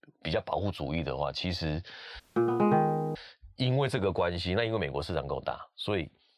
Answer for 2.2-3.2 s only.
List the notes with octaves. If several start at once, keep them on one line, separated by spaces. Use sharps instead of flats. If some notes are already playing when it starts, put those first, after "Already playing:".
A#2
B3
G#3
D#3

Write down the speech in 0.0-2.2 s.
比较保护主义的话，其实